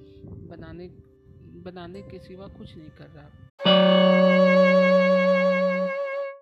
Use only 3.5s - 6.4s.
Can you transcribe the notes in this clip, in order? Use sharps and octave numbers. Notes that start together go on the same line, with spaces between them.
F#3 C#5 D5